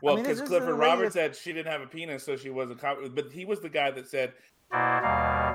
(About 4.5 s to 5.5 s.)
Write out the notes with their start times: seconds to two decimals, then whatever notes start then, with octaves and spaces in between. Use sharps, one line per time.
4.72 B2 A#3 E4 F#4 C5 D5
5.02 D#2 B2 G3 A#3 F5